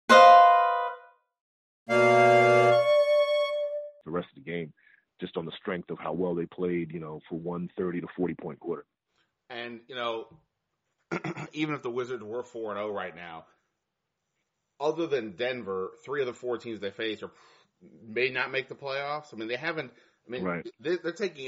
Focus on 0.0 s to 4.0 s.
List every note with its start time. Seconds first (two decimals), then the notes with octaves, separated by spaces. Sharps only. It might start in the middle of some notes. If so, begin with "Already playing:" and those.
0.09 B4 C5 D#5 F5
1.89 B2 A#3 D5 F5
2.71 C#6